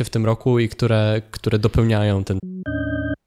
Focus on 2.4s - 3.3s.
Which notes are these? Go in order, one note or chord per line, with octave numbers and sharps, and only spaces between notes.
F#3
D#2 A2 C#4 D4 D#5 G6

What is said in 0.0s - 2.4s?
w tym roku i które, które dopełniają ten